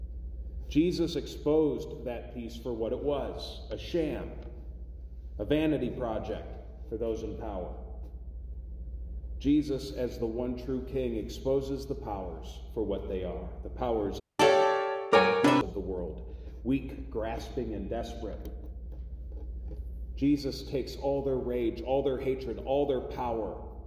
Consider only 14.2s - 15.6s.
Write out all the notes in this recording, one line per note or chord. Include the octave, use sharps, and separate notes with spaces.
G4 A4 C#5 D5 F5 A5
A#4 C#5 G#5 D6
C3 D4 B4 E5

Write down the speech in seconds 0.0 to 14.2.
Jesus exposed that peace for what it was a sham, a vanity project for those in power. Jesus, as the one true king, exposes the powers for what they are the powers